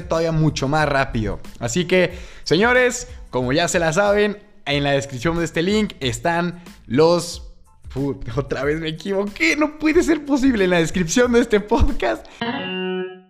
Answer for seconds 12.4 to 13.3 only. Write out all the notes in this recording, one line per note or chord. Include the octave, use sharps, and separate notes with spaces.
A#3
B3
C#4
F#3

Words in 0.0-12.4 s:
todavía mucho más rápido. Así que, señores, como ya se la saben, en la descripción de este link están los otra vez me equivoqué, no puede ser posible. En la descripción de este podcast